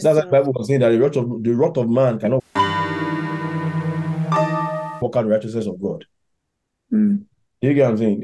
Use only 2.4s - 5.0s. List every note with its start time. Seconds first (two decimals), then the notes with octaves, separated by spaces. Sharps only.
2.55 G2 D#3 E3 B5 F#7
4.32 D#5 A5 D6